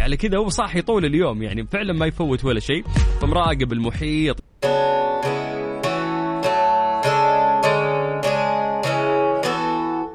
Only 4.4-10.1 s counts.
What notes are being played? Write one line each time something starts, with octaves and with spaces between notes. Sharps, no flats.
C#3 F#3 B3 D4
C#3 G#3 B3 E4
E3 A3 C#4 F#4
A2 F#3 A3
C#3 G#3 D4 A4
D3 G#3 C#4
C#3 G#3 D4 G#4
C#3 E3 G#3 C#4
E3 B3 F#4 A4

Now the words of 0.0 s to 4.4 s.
على كذا هو صاحي طول اليوم. يعني فعلا ما يفوت ولا شيء. فمراقب المحيط.